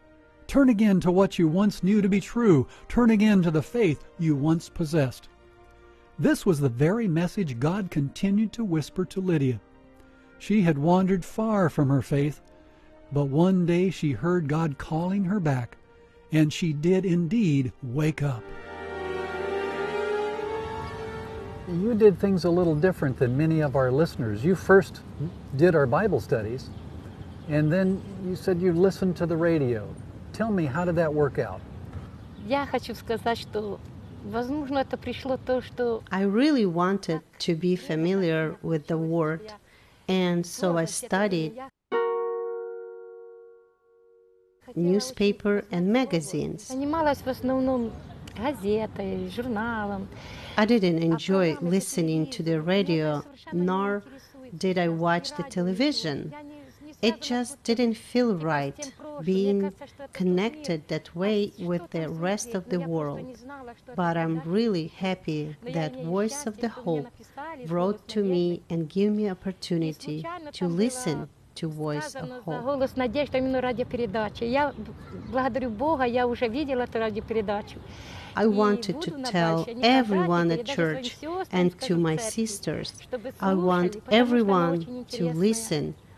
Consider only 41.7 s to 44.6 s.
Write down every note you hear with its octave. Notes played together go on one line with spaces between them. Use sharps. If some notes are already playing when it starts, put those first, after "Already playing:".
F#4 A#4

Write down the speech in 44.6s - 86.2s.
newspaper and magazines. занималась в основном газетой, журналом. I didn't enjoy listening to the radio, nor did I watch the television. It just didn't feel right being connected that way with the rest of the world. But I'm really happy that Voice of the Hope wrote to me and gave me opportunity to listen to Voice of Сказано за Hope. голос надежды, именно радиопередачи. Я благодарю Бога, я уже видела эту радиопередачу. I wanted to tell everyone at church and to my sisters. I want everyone to listen